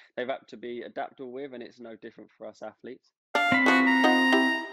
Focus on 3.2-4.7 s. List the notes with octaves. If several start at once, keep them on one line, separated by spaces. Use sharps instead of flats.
D4 F5
C4 B5
E3 F3 F#4
A#5
D#4 F4 F#5
E4 G4